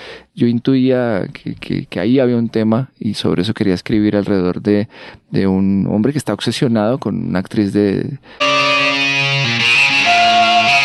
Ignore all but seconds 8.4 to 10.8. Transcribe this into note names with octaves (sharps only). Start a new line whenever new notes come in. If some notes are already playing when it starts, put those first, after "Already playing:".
Already playing: C#3 D5
A#2
A#2
C#3
C#3
G2
A2 F5
C#3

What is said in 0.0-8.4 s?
Yo intuía que, ahí había un tema y sobre eso quería escribir alrededor de, un hombre que está obsesionado con una actriz de,